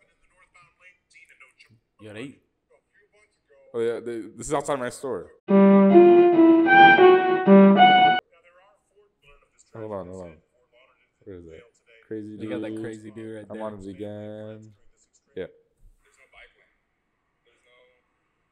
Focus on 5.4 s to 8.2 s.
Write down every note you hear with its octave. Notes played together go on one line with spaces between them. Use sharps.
G3
F4
E4
G5
F#4
G3
F#5